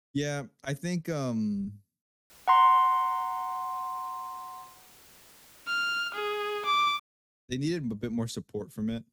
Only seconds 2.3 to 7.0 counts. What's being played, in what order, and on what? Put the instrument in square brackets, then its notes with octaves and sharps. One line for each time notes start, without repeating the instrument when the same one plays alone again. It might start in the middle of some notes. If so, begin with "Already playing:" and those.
[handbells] F#5 A#5 C6
[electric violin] F6
G#4
D6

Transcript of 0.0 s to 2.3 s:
Yeah, I think um